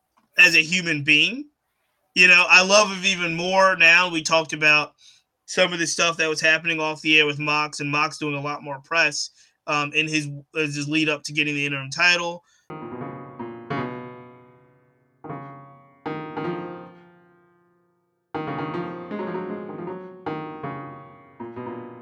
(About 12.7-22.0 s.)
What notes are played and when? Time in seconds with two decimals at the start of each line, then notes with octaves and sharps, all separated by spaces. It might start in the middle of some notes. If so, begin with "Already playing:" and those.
Already playing: D#3 F3
12.82 A#2
12.91 B2
13.01 C#3
13.39 A#2
13.70 C#3
13.77 B2
15.24 D#3
15.29 C#3
16.06 D#3
16.37 D#3
16.44 F3
18.34 D#3
18.47 C#3
18.58 D#3
18.74 F3
19.11 G#3
19.19 F#3
19.27 F3
19.34 F#3
19.50 G#3
19.69 D#3
19.78 F3
19.87 F#3
20.26 D#3
20.63 C#3
21.40 A#2
21.56 B2
21.66 A#2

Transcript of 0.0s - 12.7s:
as a human being. You know, I love him even more now. We talked about some of the stuff that was happening off the air with Mox and Mox doing a lot more press um, in his, his lead up to getting the interim title